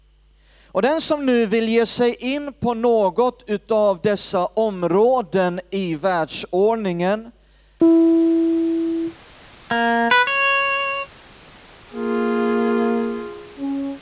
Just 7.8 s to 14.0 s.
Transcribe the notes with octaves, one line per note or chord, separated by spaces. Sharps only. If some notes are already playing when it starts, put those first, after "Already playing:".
E4
A#3
B4
C#5
A#3 F4 G#4
C#4